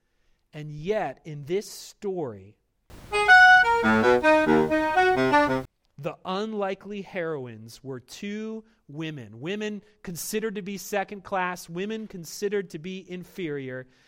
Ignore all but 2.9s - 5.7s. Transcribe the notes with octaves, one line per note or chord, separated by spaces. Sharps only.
G#4
F#5
A#4
A2
B2
D#4
D#2
D#4
F#4
C3
D4
C3